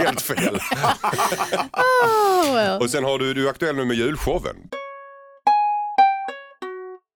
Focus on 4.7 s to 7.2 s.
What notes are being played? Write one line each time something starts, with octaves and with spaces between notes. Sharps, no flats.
C#5
G#5
G5
C#5
F#4